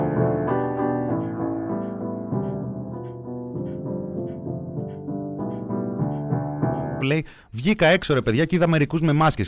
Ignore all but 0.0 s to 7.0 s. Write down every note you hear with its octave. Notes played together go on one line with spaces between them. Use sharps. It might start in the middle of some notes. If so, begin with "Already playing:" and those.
Already playing: E1 D2 D3 F3 A3
E1 D2 D3 F3 A3
B2 B3 D4 G4
B2 B3 D4 G4
A1 A2 E3
A1 A2 E3
A2 G3 B3
A2 G3 B3
E1 D2 C3 G3
E1 D2 C3 G3
B2 B3 F4
B2 B3 F4
G1 F2 D3 G3 C4
G1 F2 D3 G3 C4
G1 F2 C3 F3 A3
G1 F2 C3 F3 A3
G2 D3 G3
G2 D3 G3
B1 A2 G3 B3
B1 A2 G3 B3
D2 D3 A3
D2 D3 A3
E1 D2 C3 E3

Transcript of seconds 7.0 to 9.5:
Λέει, Βγήκα έξω ρε παιδιά και είδα μερικούς με μάσκες.